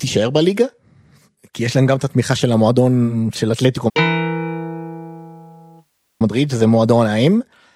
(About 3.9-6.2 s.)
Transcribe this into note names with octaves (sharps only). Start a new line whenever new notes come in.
E3 A#4